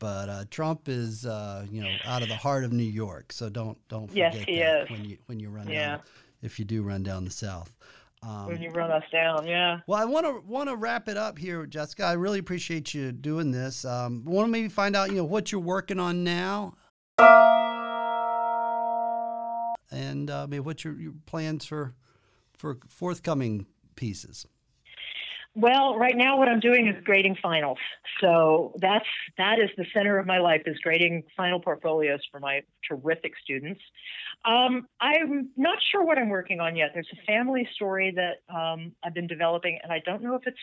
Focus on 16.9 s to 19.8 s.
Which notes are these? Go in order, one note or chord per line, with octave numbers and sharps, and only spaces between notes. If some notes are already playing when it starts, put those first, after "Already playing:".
A#3 A#4 E5 D#6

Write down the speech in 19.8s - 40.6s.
and uh, maybe what your, your plans for for forthcoming pieces? Well, right now what I'm doing is grading finals. So that's that is the center of my life is grading final portfolios for my terrific students. Um, I'm not sure what I'm working on yet. There's a family story that um, I've been developing, and I don't know if it's